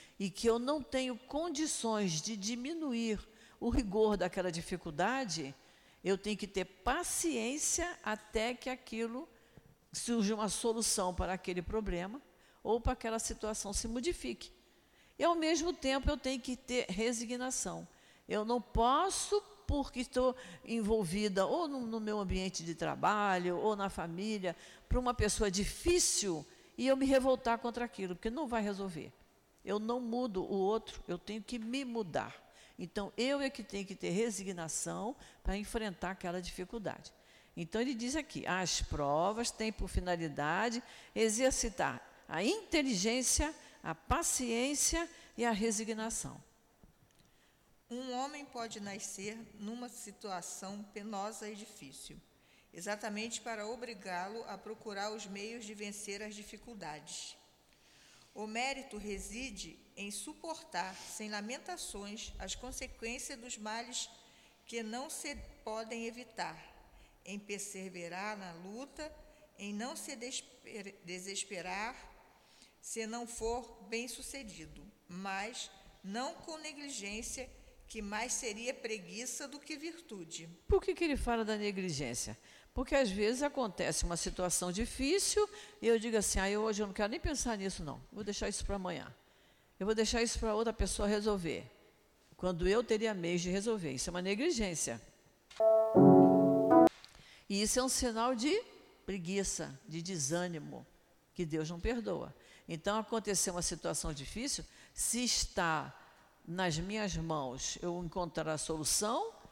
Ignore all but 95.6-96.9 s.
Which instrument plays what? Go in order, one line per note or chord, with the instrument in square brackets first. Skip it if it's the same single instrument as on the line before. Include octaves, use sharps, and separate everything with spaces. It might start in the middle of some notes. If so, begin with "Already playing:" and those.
Already playing: [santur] A3
[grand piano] C#3 F#3 C#4
[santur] B3 [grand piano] E4